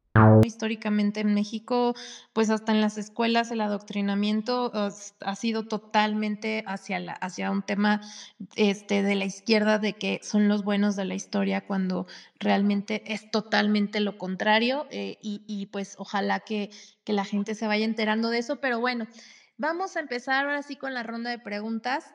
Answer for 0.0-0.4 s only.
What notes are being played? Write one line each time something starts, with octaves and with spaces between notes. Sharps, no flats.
A2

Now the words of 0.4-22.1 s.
Históricamente en México, pues hasta en las escuelas el adoctrinamiento ha sido totalmente hacia, la, hacia un tema este, de la izquierda, de que son los buenos de la historia, cuando realmente es totalmente lo contrario. Eh, y, y, pues ojalá que, que la gente se vaya enterando de eso, pero bueno. Vamos a empezar ahora sí con la ronda de preguntas.